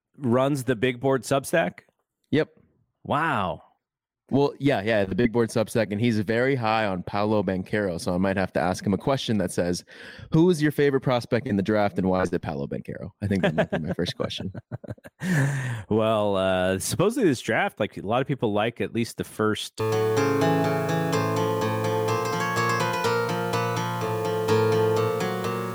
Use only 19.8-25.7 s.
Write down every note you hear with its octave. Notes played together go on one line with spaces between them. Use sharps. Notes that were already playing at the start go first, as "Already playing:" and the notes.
Already playing: A2
F#3
C#3 C5
E3
C#3
E3
A2 C5
F3
A2
F3
A#2 C5
C5
F3
C#5
A#2 C#5
C5
F3 B4
B4
A#2 A#4
F3
A#2 B4
F3
A2
F3
A2 A#4
F3
A#2
F#3
A#2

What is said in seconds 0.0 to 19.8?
runs the Big Board Substack. Yep. Wow. Well, yeah, yeah, the big board substack, and he's very high on Paolo Banchero. So I might have to ask him a question that says, "Who is your favorite prospect in the draft, and why is it Paolo Banchero?" I think that might be my first question. well, uh, supposedly this draft, like a lot of people like at least the first,